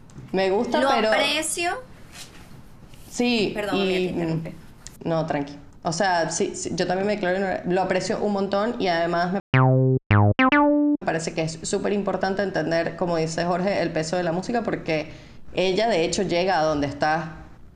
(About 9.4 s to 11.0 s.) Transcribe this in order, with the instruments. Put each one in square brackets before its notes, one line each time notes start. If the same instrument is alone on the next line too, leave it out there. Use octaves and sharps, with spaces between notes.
[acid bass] C3
G#2
C4
D4